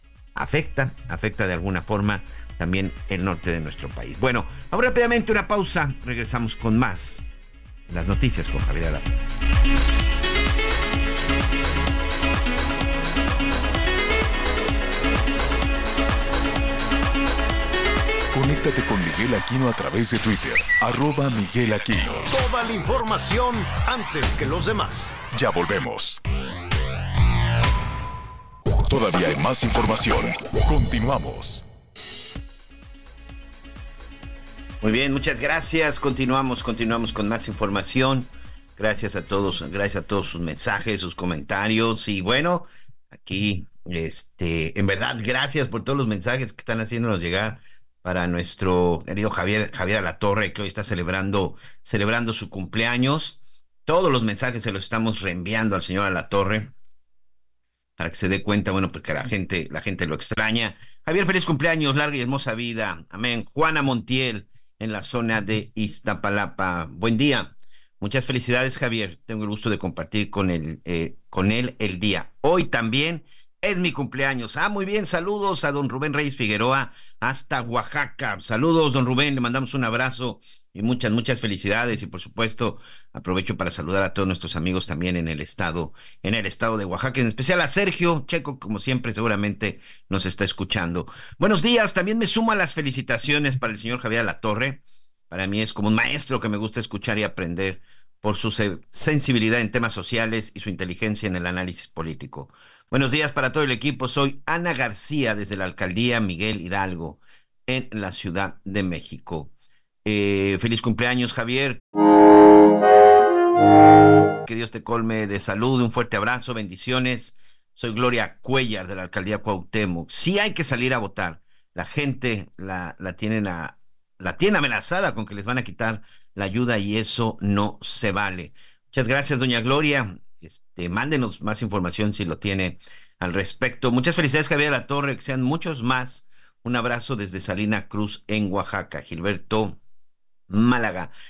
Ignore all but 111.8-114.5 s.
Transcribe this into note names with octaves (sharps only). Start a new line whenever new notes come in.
F3 G#3 D#4 G#4
F#4 G#4 C5 D#5 F#5
F4
G#2 D#3 F5